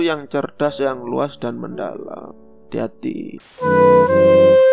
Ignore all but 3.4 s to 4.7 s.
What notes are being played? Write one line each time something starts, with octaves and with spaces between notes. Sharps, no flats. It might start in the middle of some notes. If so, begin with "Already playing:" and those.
F#2 D#3 A3 B4
F#2 E3 G3 C5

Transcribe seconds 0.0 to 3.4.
yang cerdas, yang luas dan mendalam. Hati-hati.